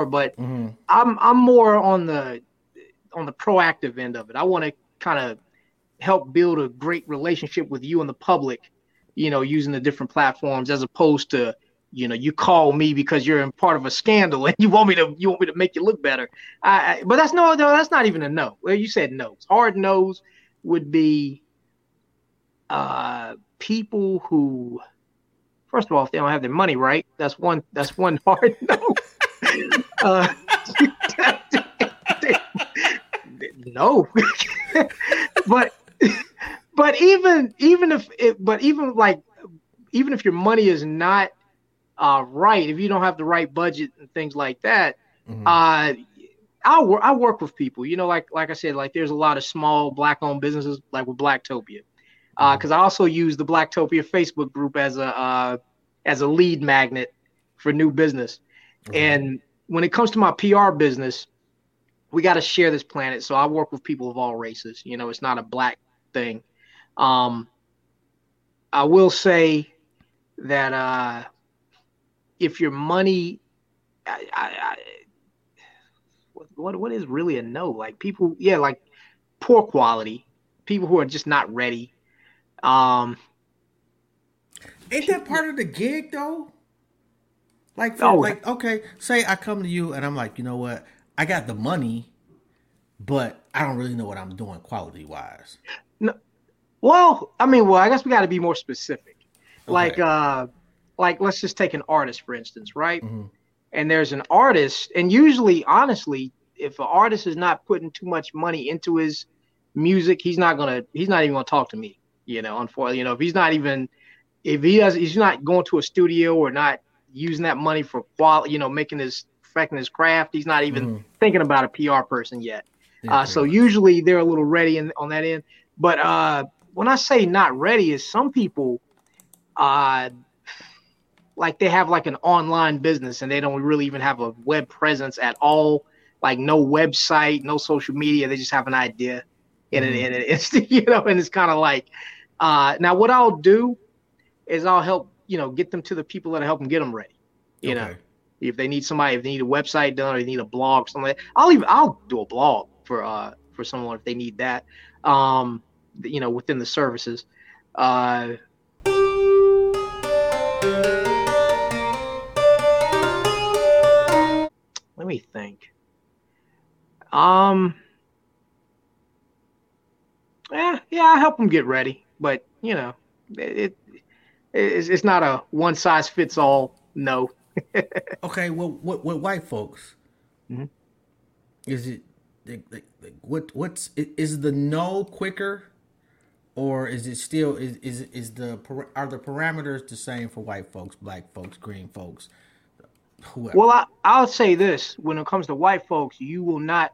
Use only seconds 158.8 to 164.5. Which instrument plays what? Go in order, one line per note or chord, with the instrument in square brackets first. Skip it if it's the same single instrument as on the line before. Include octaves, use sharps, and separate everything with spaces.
[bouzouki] G4
G#4
D4
C4
G3
G#3
A#3
D4
A#3
A#3
C4
D4
D4
D#4
G4
F4
G#4
D4
D4
F4
D#4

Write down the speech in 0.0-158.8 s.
But mm-hmm. I'm I'm more on the on the proactive end of it. I want to kind of help build a great relationship with you and the public, you know, using the different platforms as opposed to you know you call me because you're in part of a scandal and you want me to you want me to make you look better. I, I but that's no, no that's not even a no. Well, you said no. Hard no's would be uh people who First of all, if they don't have their money right, that's one that's one hard no. uh, no, but but even even if it, but even like even if your money is not uh, right, if you don't have the right budget and things like that, mm-hmm. uh, I work I work with people. You know, like like I said, like there's a lot of small black owned businesses like with Blacktopia because uh, I also use the Blacktopia Facebook group as a uh, as a lead magnet for new business. Mm-hmm. And when it comes to my PR business, we got to share this planet. So I work with people of all races. You know, it's not a black thing. Um, I will say that uh, if your money, I, I, I, what what is really a no? Like people, yeah, like poor quality, people who are just not ready. Um, Ain't that part of the gig though? Like, for, oh. like okay, say I come to you and I'm like, you know what? I got the money, but I don't really know what I'm doing quality wise. No, well, I mean, well, I guess we got to be more specific. Okay. Like, uh, like let's just take an artist for instance, right? Mm-hmm. And there's an artist, and usually, honestly, if an artist is not putting too much money into his music, he's not gonna, he's not even gonna talk to me. You know, unfortunately, you know, if he's not even, if he does, he's not going to a studio or not using that money for quality, you know, making his perfecting his craft. He's not even mm-hmm. thinking about a PR person yet. Yeah, uh, so much. usually they're a little ready in, on that end. But uh, when I say not ready, is some people, uh, like they have like an online business and they don't really even have a web presence at all. Like no website, no social media. They just have an idea, and mm-hmm. it, and it's you know, and it's kind of like. Uh, now what I'll do is I'll help you know get them to the people that help them get them ready. You okay. know, if they need somebody, if they need a website done or they need a blog, something like that, I'll even I'll do a blog for uh for someone if they need that. Um, you know, within the services. Uh,